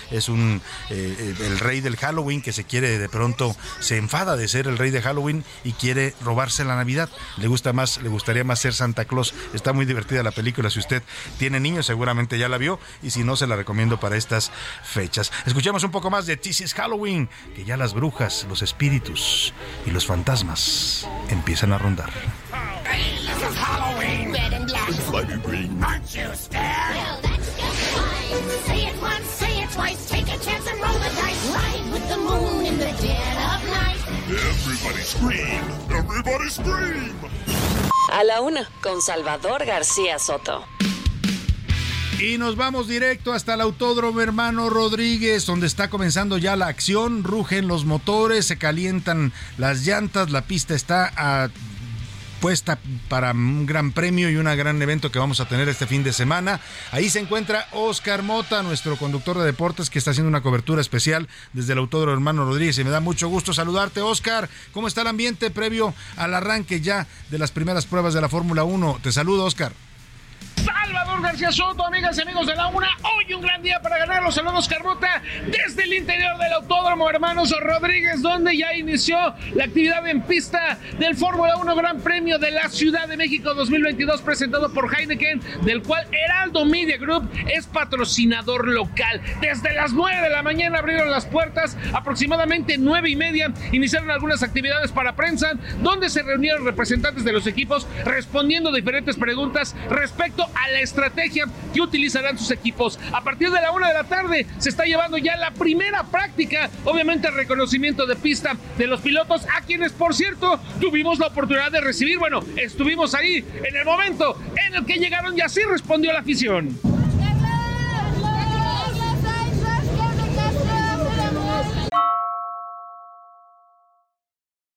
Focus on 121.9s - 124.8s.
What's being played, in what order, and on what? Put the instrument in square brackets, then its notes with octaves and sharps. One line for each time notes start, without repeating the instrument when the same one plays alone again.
[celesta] F5 C#6 E6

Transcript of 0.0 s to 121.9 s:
Es un el rey del Halloween que se quiere de pronto se enfada de ser el rey de Halloween y quiere robarse la Navidad. Le gusta más, le gustaría más ser Santa Claus. Está muy divertida la película. Si usted tiene niños, seguramente ya la vio y si no, se la recomiendo para estas fechas. Escuchemos un poco más de This is Halloween, que ya las brujas, los espíritus y los fantasmas empiezan a rondar. Say it once, say it twice. Take a chance moon in the dead of night. Everybody scream. Everybody scream. A la una, con Salvador García Soto. Y nos vamos directo hasta el Autódromo Hermano Rodríguez, donde está comenzando ya la acción, rugen los motores, se calientan las llantas, la pista está a puesta para un gran premio y un gran evento que vamos a tener este fin de semana. Ahí se encuentra Oscar Mota, nuestro conductor de deportes, que está haciendo una cobertura especial desde el Autódromo Hermano Rodríguez. Y me da mucho gusto saludarte, Oscar. ¿Cómo está el ambiente previo al arranque ya de las primeras pruebas de la Fórmula 1? Te saludo, Oscar. Salvador García Soto, amigas y amigos de la UNA. Hoy un gran día para ganar los saludos Carmota desde el interior del Autódromo Hermanos Rodríguez, donde ya inició la actividad en pista del Fórmula 1 Gran Premio de la Ciudad de México 2022, presentado por Heineken, del cual Heraldo Media Group es patrocinador local. Desde las 9 de la mañana abrieron las puertas, aproximadamente 9 y media iniciaron algunas actividades para prensa, donde se reunieron representantes de los equipos respondiendo diferentes preguntas respecto a la estrategia que utilizarán sus equipos. A partir de la una de la tarde se está llevando ya la primera práctica, obviamente el reconocimiento de pista de los pilotos, a quienes por cierto tuvimos la oportunidad de recibir. Bueno, estuvimos ahí en el momento en el que llegaron y así respondió la afición.